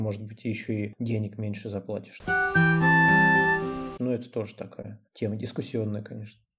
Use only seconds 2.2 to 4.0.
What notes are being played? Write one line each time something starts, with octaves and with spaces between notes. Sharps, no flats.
G4 F#5
E3 G5
C4 A5
G3
G4
C4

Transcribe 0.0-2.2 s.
может быть, еще и денег меньше заплатишь.